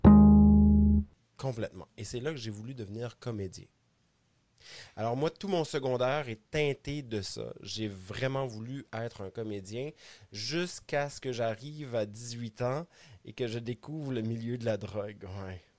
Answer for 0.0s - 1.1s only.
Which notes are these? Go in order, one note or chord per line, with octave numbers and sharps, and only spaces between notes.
D#2 G#3